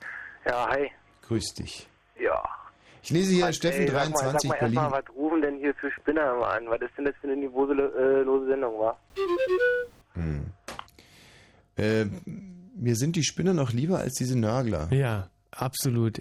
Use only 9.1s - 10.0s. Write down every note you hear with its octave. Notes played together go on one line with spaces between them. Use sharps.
G4
F4
C5
F#4
B4